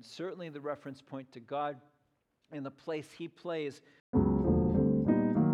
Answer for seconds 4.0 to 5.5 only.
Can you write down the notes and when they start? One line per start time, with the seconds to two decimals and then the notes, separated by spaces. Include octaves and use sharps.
4.13 C#2 C#3 F#3 B3
4.44 E1 D#2 D3 F3
4.74 D2 D3 G3 C4
5.05 A#2 G3 B3 D#4
5.35 D#3 F#3 A#3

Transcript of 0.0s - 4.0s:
Certainly, the reference point to God and the place He plays